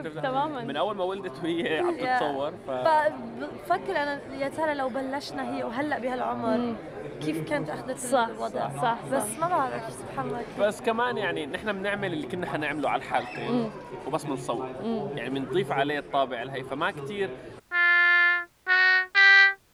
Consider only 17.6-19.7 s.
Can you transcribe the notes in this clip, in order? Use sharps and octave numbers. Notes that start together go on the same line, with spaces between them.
F4
F#4
G4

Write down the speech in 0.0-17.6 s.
تفتح. تماما من أول ما ولدت وهي عم. تتصور ف... فبفكر أنا يا ترى لو بلشنا هي وهلأ بهالعمر كيف كانت أخذت صح، الوضع صح، صح، بس صح. ما بعرف سبحان الله. بس كمان يعني نحن بنعمل اللي كنا حنعمله على الحالتين وبس بنصور يعني بنضيف عليه الطابع الهي فما كتير